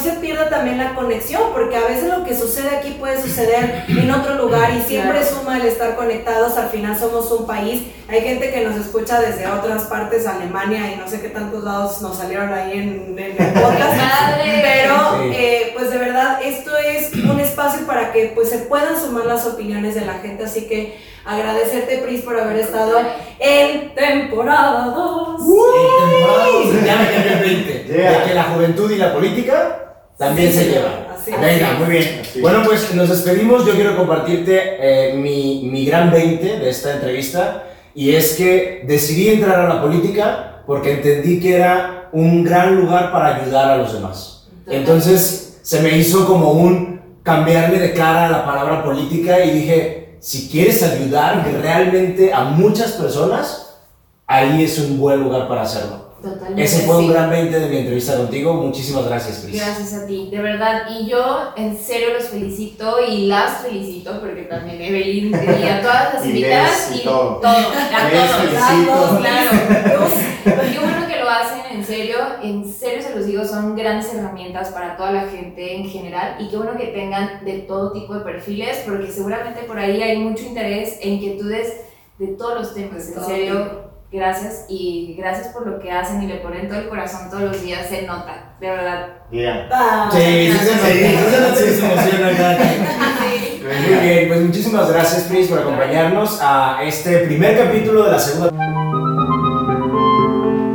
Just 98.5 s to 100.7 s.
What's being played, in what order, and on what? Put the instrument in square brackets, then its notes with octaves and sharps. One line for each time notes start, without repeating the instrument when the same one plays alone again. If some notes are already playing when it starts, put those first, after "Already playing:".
Already playing: [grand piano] D#3
[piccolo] G5
[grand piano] D#3
[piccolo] B5
[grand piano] C3 [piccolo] D#6
[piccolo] E6
[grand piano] E2 [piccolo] D#6
[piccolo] C6
[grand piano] C3 [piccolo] D#6
[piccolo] D#6
[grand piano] C3 [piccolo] G5
[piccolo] B5
[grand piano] A3 [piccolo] C6
[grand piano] C3
A3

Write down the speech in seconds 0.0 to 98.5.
se pierda también la conexión, porque a veces lo que sucede aquí puede suceder en otro lugar y siempre suma el estar conectados, al final somos un país, hay gente que nos escucha desde otras partes, Alemania y no sé qué tantos lados nos salieron ahí en, el podcast, pero eh, pues de verdad esto es un espacio para que pues se puedan sumar las opiniones de la gente, así que agradecerte Pris por haber estado en temporada 2. En temporada 2, ya me 20, de que la juventud y la política también se llevan. Venga, muy bien. Bueno, pues nos despedimos. Yo quiero compartirte eh, mi, mi gran 20 de esta entrevista. Y es que decidí entrar a la política porque entendí que era un gran lugar para ayudar a los demás. Entonces se me hizo como un cambiarme de cara a la palabra política y dije, si quieres ayudar realmente a muchas personas, ahí es un buen lugar para hacerlo. Totalmente. Ese fue un gran 20 de mi entrevista contigo. Muchísimas gracias, Cris. Gracias a ti, de verdad. Y yo en serio los felicito y las felicito porque también Evelyn y a todas las invitadas y y todo. a Les todos. felicito. A todos, claro. Qué bueno que lo hacen en serio, en serio se los digo, son grandes herramientas para toda la gente en general y qué bueno que tengan de todo tipo de perfiles porque seguramente por ahí hay mucho interés e inquietudes de todos los temas. En serio, gracias y gracias por lo que hacen y le ponen todo el corazón todos los días, se nota, de verdad. Bien. Ah, Sí, sí, sí. Sí. Muy bien, pues muchísimas gracias, Pris, por acompañarnos a este primer capítulo de la segunda